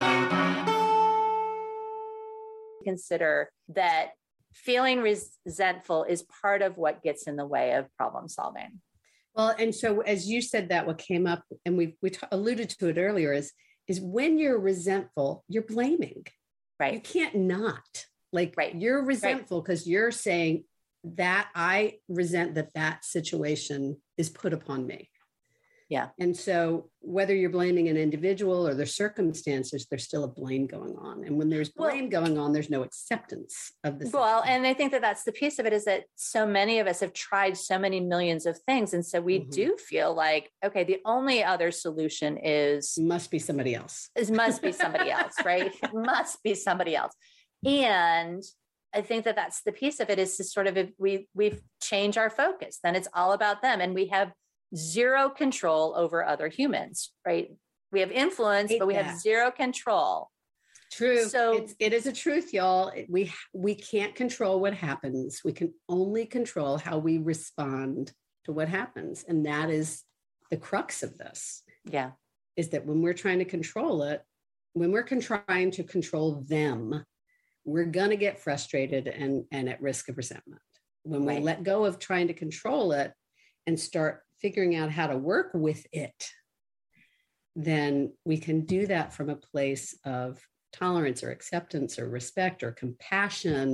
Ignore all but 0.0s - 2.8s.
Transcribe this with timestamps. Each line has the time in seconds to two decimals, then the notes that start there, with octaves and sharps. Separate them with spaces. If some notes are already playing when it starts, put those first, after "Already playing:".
0.01 B2 F#4
0.30 F2
0.67 A4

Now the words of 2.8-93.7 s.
consider that feeling resentful is part of what gets in the way of problem solving. Well, and so as you said that, what came up, and we we t- alluded to it earlier, is is when you're resentful, you're blaming. Right. You can't not. Like right. you're resentful because right. you're saying that I resent that that situation is put upon me. Yeah. And so whether you're blaming an individual or their circumstances, there's still a blame going on. And when there's blame well, going on, there's no acceptance of this. Well, and I think that that's the piece of it is that so many of us have tried so many millions of things. And so we mm-hmm. do feel like, okay, the only other solution is must be somebody else. Is must be somebody else, right? must be somebody else. And I think that that's the piece of it is to sort of if we we change our focus, then it's all about them, and we have zero control over other humans, right? We have influence, but we that. have zero control. True. So it's, it is a truth, y'all. We we can't control what happens. We can only control how we respond to what happens, and that is the crux of this. Yeah, is that when we're trying to control it, when we're con- trying to control them, we're going to get frustrated and and at risk of resentment. When we right. let go of trying to control it and start figuring out how to work with it, then we can do that from a place of tolerance or acceptance or respect or compassion